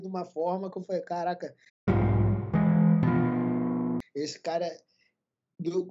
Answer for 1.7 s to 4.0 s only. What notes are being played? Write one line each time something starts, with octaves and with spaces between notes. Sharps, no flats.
B1 G#2 F3 G3
E3 G#3
B2 F3